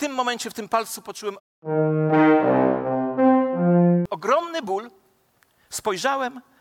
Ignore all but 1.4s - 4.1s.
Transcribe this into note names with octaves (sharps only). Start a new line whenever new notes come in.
D#3
D#3
C2
C3
C4
F3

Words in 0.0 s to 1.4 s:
tym momencie, w tym palcu poczułem